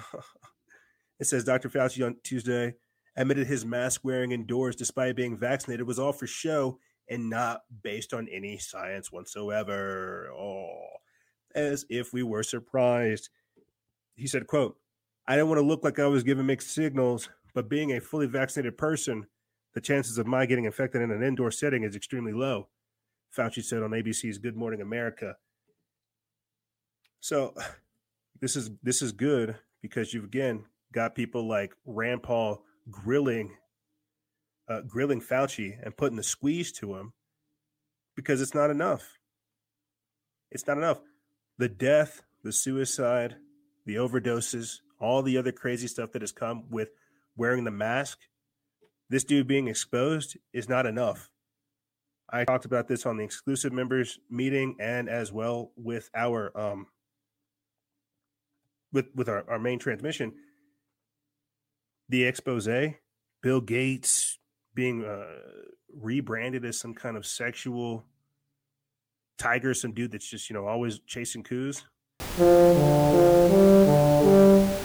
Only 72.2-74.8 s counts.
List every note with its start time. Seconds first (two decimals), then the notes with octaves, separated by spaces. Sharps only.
72.38 F3
72.76 D3
73.13 F3
73.49 G3
73.86 D3
74.23 G3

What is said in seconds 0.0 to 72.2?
it says Dr. Fauci on Tuesday admitted his mask wearing indoors despite being vaccinated was all for show and not based on any science whatsoever. Oh, as if we were surprised. He said, quote, I didn't want to look like I was giving mixed signals, but being a fully vaccinated person, the chances of my getting infected in an indoor setting is extremely low. Fauci said on ABC's Good Morning America. So this is this is good because you've again got people like Rand Paul grilling uh, grilling Fauci and putting the squeeze to him because it's not enough. It's not enough. The death, the suicide, the overdoses, all the other crazy stuff that has come with wearing the mask, this dude being exposed is not enough. I talked about this on the exclusive members meeting and as well with our um with with our, our main transmission. The expose, Bill Gates being uh, rebranded as some kind of sexual tiger, some dude that's just you know always chasing coups.